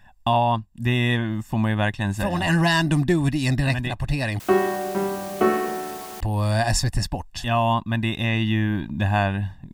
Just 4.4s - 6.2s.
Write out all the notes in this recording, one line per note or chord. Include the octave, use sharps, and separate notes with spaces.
G3 F#4
G3
A3 F#4